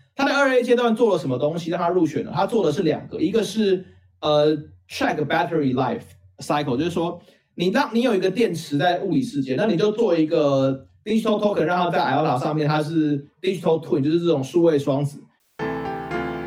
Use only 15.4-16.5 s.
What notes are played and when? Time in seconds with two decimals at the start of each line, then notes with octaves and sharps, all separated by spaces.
15.59 D2 C3 E3 A4
15.85 G4
16.11 D2 C3 E3 F4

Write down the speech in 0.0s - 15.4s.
他在二 A 阶段做了什么东西让他入选了？他做的是两个，一个是呃 track battery life cycle，就是说 你当你有一个电池在物理世界，那你就做一个。Digital token，让它在 IOTA 上面它是 digital twin，就是这种数位双子。